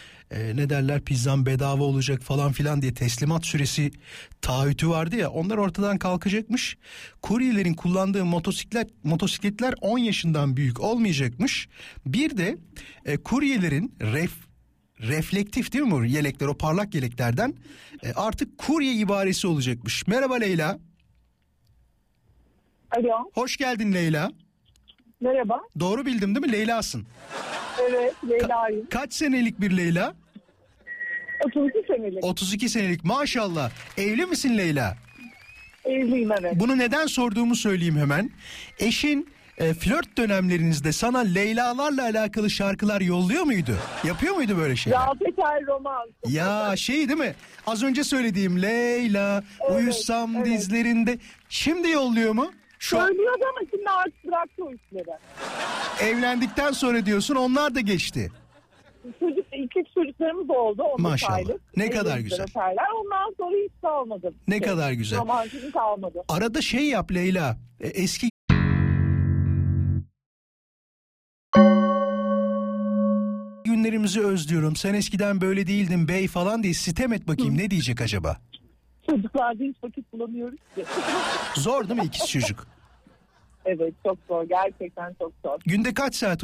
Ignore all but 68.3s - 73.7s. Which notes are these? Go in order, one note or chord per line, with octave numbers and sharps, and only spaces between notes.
F#1 E2
G#3 C#5 C#6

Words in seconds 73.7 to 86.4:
günlerimizi özlüyorum. Sen eskiden böyle değildin bey falan diye sitem et bakayım ne diyecek acaba? Çocuklarda hiç vakit bulamıyoruz ki. Zor değil mi ikiz çocuk? evet çok zor. Gerçekten çok zor. Günde kaç saat